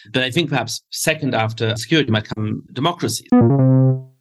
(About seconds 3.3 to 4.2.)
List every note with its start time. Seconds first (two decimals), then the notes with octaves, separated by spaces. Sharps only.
3.32 B3
3.41 A#2
3.50 C#3
3.59 C3